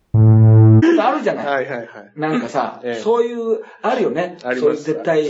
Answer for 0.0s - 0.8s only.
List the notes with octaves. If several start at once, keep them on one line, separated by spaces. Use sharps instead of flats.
A2